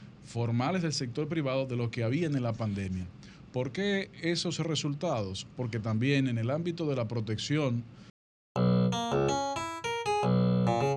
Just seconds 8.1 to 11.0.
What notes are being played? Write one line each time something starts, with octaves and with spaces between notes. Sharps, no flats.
B1
A#3
C#2
C#4
E4
A#4
G#4
B1
A#2
C#3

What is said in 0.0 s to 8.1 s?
formales del sector privado de lo que habían en la pandemia. ¿Por qué esos resultados? Porque también en el ámbito de la protección